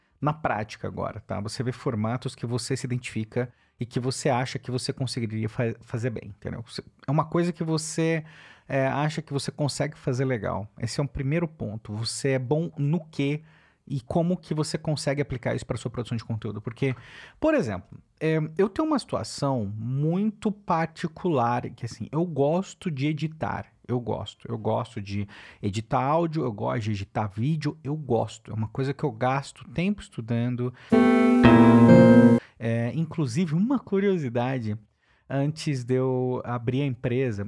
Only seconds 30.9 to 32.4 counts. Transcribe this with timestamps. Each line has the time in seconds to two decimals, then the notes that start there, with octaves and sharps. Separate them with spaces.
30.92 A3 B3 G4
31.45 A#2 E4
31.88 C#3 E3 F3 C5
32.10 B3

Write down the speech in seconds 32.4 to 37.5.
É, inclusive, uma curiosidade antes de eu abrir a empresa.